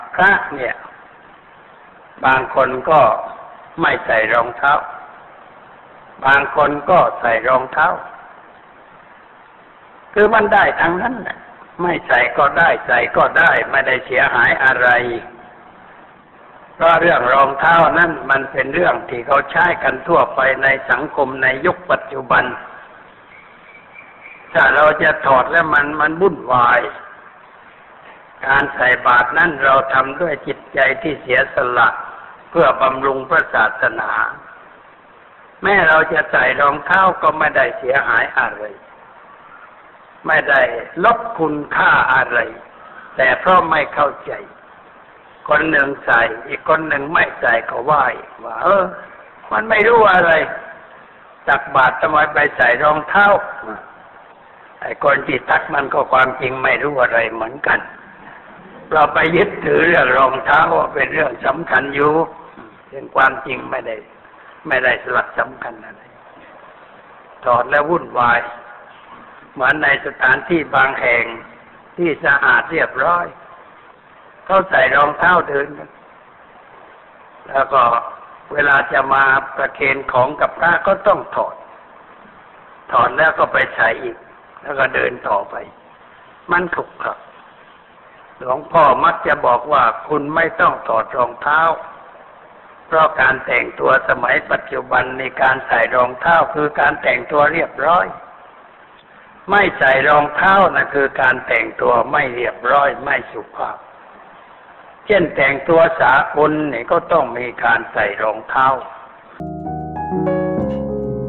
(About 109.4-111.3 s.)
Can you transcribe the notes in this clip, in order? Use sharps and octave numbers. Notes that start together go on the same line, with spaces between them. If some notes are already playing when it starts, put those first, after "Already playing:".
Already playing: D#2 D#3 F#3 D#5 F5
D#2 F#5
G#5
D#3 F#3
C#5
C#2 C5
G#4
C3 F#3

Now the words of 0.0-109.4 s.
พระเนี่ยบางคนก็ไม่ใส่รองเท้าบางคนก็ใส่รองเท้าคือมันได้ทั้งนั้นแหละไม่ใส่ก็ได้ ใส่ก็ได้ ไม่ได้เสียหายอะไรเพราะเรื่องรองเท้านั่นมันเป็นเรื่องที่เขาใช้กันทั่วไปในสังคมในยุคปัจจุบันถ้าเราจะถอดแล้วมันมันวุ่นวายการใส่บาตรนั่นเราทำด้วยจิตใจที่เสียสละเพื่อบำรุงพระศาสนาแม้เราจะใส่รองเท้าก็ไม่ได้เสียหายอะไรไม่ได้ลดคุณค่าอะไรแต่เพราะไม่เข้าใจคนหนึ่งใส่ อีกคนหนึ่งไม่ใส่ก็ไหว้ว่าเออมันไม่รู้อะไรตักบาตรทำไมไปใส่รองเท้าไอ้คนที่ตักมันก็ความจริงไม่รู้อะไรเหมือนกันเราไปยึดถือเรื่องรองเท้าว่าเป็นเรื่องสำคัญอยู่ซึ่งความจริงไม่ได้ไม่ได้สลักสำคัญอะไรถอดแล้ววุ่นวายเหมือนในสถานที่บางแห่งที่สะอาดเรียบร้อยเขาใส่รองเท้าเดินกันแล้วก็เวลาจะมาประเคนของกับพระก็ต้องถอดถอดแล้วก็ไปใส่อีกแล้วก็เดินต่อไปมันขลุกครับหลวงพ่อมักจะบอกว่าคุณไม่ต้องถอดรองเท้าเพราะการแต่งตัวสมัยปัจจุบันในการใส่รองเท้าคือการแต่งตัวเรียบร้อยไม่ใส่รองเท้านะคือการแต่งตัวไม่เรียบร้อยไม่สุภาพเช่นแต่งตัวสากลนี่ก็ต้องมีการใส่รองเท้า